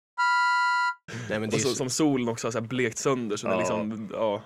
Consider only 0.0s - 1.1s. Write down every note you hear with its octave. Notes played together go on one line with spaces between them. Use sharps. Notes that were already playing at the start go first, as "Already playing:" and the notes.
B5 F6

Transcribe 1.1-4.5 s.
Nej, men det Och är så, så, som solen också har så här blekt sönder så det Ja. liksom, ja.